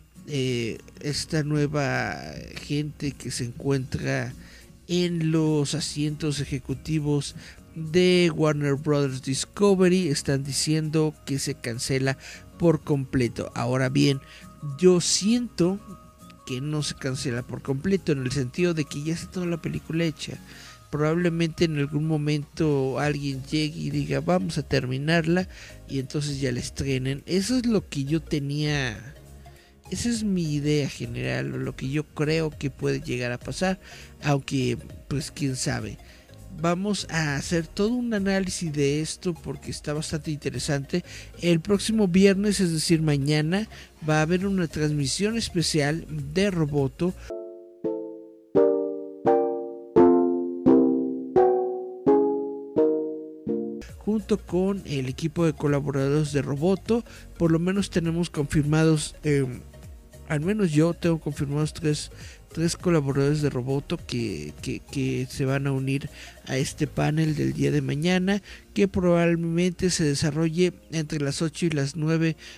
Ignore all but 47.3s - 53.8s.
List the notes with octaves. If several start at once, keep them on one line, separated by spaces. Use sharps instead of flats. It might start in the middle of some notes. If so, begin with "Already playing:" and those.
Already playing: F4 A4 C#5 E5
E4 A4 C5
D4 G4 A#4 D5
C#4 F4 A#4 D5 G5
C4 F4 A4
C4 E4 G4 A#4
F#4 B4 E5 G5
C#4 E4 G#4
D#4 F#4 A#4 D#5
A3 D4 F4 A#4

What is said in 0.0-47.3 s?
eh, esta nueva gente que se encuentra en los asientos ejecutivos de Warner Brothers Discovery están diciendo que se cancela por completo. Ahora bien, yo siento que no se cancela por completo en el sentido de que ya está toda la película hecha. Probablemente en algún momento alguien llegue y diga vamos a terminarla y entonces ya la estrenen. Eso es lo que yo tenía. Esa es mi idea general, lo que yo creo que puede llegar a pasar, aunque pues quién sabe vamos a hacer todo un análisis de esto porque está bastante interesante. El próximo viernes, es decir, mañana, va a haber una transmisión especial de Roboto